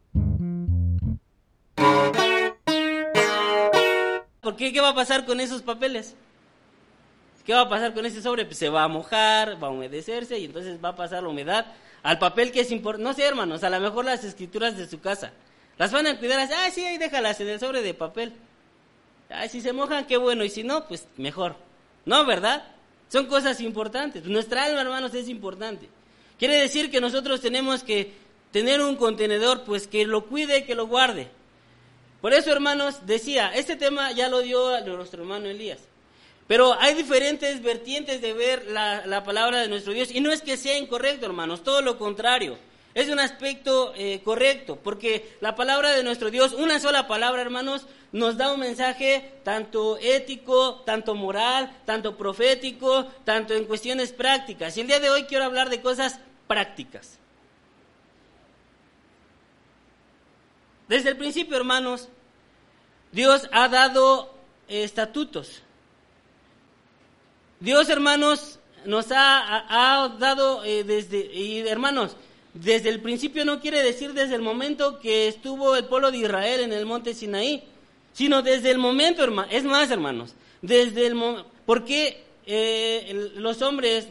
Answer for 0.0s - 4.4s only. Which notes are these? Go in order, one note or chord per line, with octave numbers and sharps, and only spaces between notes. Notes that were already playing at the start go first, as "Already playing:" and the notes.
D2 G2 G#3
F3
F2
E1 A3
G2 C#3
A3 F#4
D#4
G#3 A#3
F#4 A#4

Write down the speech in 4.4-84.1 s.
¿Por qué? ¿Qué va a pasar con esos papeles? ¿Qué va a pasar con ese sobre? Pues se va a mojar, va a humedecerse y entonces va a pasar la humedad al papel que es importante. No sé, hermanos, a lo mejor las escrituras de su casa. Las van a cuidar así, ah, sí, ahí déjalas en el sobre de papel. Ah, si se mojan, qué bueno, y si no, pues mejor. No, ¿verdad? Son cosas importantes. Nuestra alma, hermanos, es importante. Quiere decir que nosotros tenemos que tener un contenedor, pues que lo cuide, que lo guarde. Por eso, hermanos, decía, este tema ya lo dio nuestro hermano Elías. Pero hay diferentes vertientes de ver la, palabra de nuestro Dios y no es que sea incorrecto, hermanos, todo lo contrario. Es un aspecto eh, correcto, porque la palabra de nuestro Dios, una sola palabra, hermanos, nos da un mensaje tanto ético, tanto moral, tanto profético, tanto en cuestiones prácticas. Y el día de hoy quiero hablar de cosas prácticas. Desde el principio, hermanos, Dios ha dado estatutos. Dios, hermanos, nos ha, dado eh, desde, y hermanos, desde el principio no quiere decir desde el momento que estuvo el pueblo de Israel en el monte Sinaí, sino desde el momento, hermano, es más, hermanos, desde el momento, porque eh, los hombres